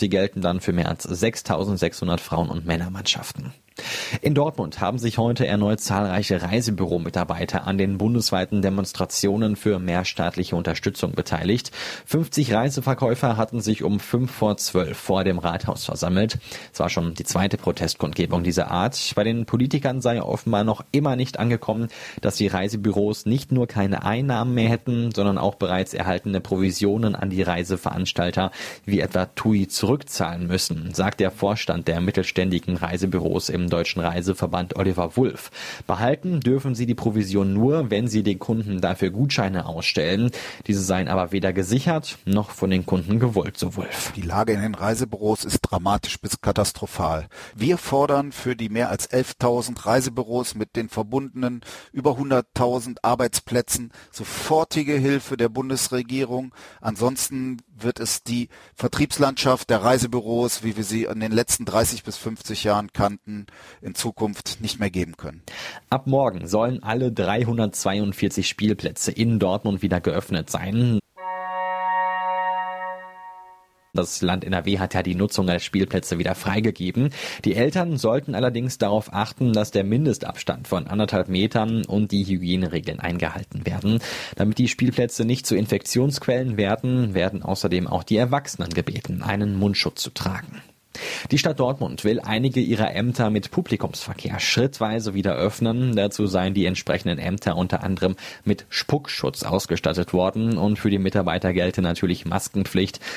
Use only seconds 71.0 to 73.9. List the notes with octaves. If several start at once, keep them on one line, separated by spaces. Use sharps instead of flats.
F#3 C#5 A#5